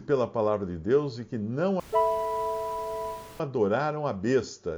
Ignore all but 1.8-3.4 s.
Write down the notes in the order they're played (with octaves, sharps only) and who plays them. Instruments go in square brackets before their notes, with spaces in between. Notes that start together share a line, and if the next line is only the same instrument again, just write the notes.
[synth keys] A4 E5 B5